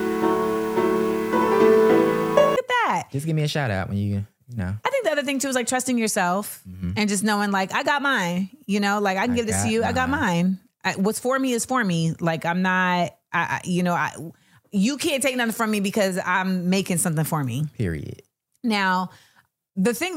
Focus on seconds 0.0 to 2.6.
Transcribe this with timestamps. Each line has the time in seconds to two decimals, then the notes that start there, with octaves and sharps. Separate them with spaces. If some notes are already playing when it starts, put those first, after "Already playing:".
Already playing: A2 F#3 A3 F#4
0.20 A2 F#3 A3
0.76 A2 F#3 A3
1.33 A2 F#3 A3 B4
1.41 A4
1.51 G4
1.60 A3 A4
1.89 A2 E3 G3 B3
2.37 C#5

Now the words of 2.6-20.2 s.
at that. just give me a shout out when you, you know. I think the other thing too is like trusting yourself and just knowing like I got mine. You know, like I can Mm-hmm. I give this to you. I got mine. mine. I, what's for me is for me. Like I'm not. I, I you know I. You can't take nothing from me because I'm making something for me. Period. Now, the thing